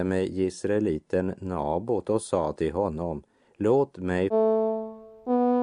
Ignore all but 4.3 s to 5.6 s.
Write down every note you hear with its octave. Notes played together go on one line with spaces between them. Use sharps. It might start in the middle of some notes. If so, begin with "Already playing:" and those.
Already playing: A3
B3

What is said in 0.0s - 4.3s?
med Israeliten Nabot och sa till honom låt mig